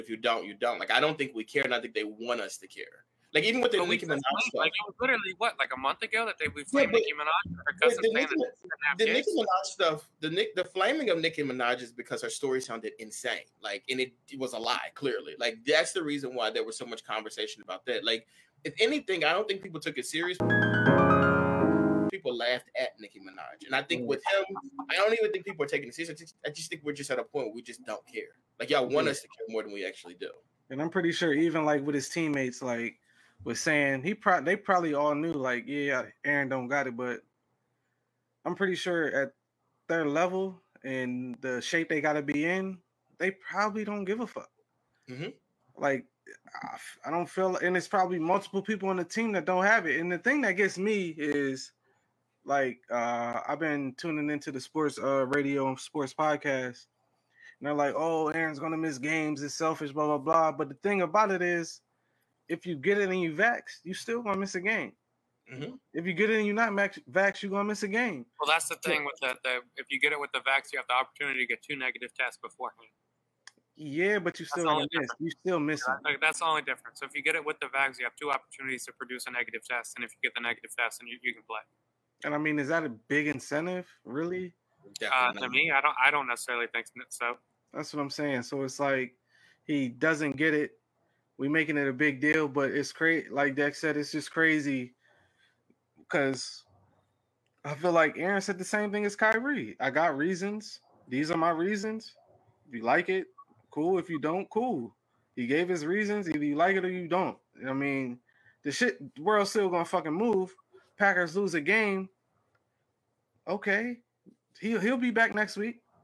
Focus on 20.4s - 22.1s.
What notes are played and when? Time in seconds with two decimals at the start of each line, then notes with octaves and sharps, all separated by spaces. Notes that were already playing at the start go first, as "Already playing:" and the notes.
Already playing: A#2 F3 G#3 B3 D#4
20.50 G#6
20.62 G6
20.74 F#6
20.86 F#2 C#3 F3 G#3 C#4 G6
20.98 D6
21.10 D#6
21.22 F6
21.59 D#3 G#3 C4 E4